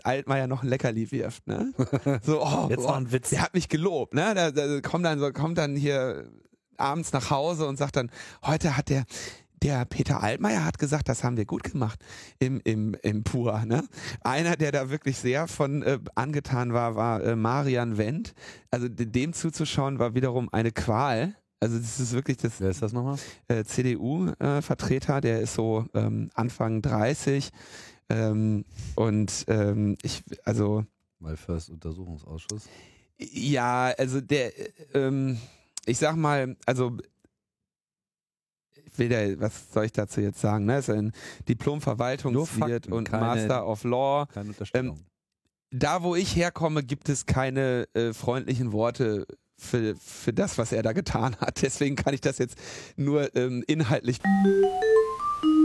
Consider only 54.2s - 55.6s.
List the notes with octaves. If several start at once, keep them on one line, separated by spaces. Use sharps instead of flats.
G3
G4
F#5
A4
C6
D6
D#4